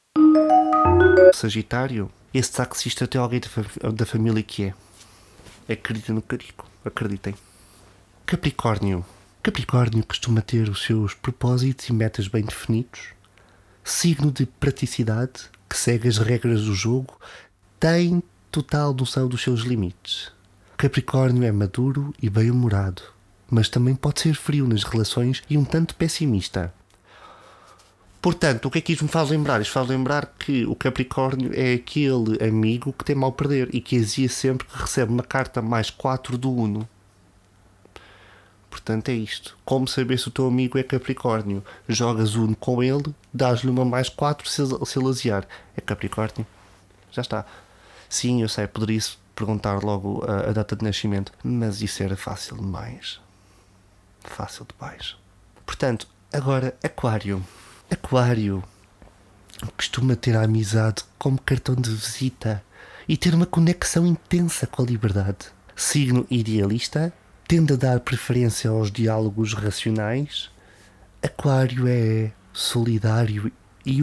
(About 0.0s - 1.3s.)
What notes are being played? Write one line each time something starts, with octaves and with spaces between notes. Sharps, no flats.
D#4
D#5
F#5
D#6
F2
F#4
C#5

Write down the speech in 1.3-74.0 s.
sagitário, esse taxista tem alguém da, fam da família que é. Acreditem no carico. Acreditem. Capricórnio. Capricórnio costuma ter os seus propósitos e metas bem definidos. Signo de praticidade, que segue as regras do jogo, tem total noção dos seus limites. Capricórnio é maduro e bem-humorado, mas também pode ser frio nas relações e um tanto pessimista. Portanto, o que é que isto me faz lembrar? Isto faz lembrar que o Capricórnio é aquele amigo que tem mal perder e que exia sempre que recebe uma carta mais 4 do Uno. Portanto, é isto. Como saber se o teu amigo é Capricórnio? Jogas Uno com ele, dás-lhe uma mais 4 se ele aziar. É Capricórnio? Já está. Sim, eu sei, poderia perguntar logo a, a data de nascimento, mas isso era fácil demais. Fácil demais. Portanto, agora, Aquário. Aquário costuma ter a amizade como cartão de visita e ter uma conexão intensa com a liberdade. Signo idealista, tende a dar preferência aos diálogos racionais. Aquário é solidário e